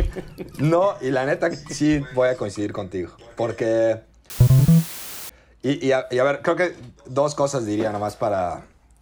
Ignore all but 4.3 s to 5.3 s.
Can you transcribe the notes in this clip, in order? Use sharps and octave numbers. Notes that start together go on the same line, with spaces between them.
B2
C3
D3
E3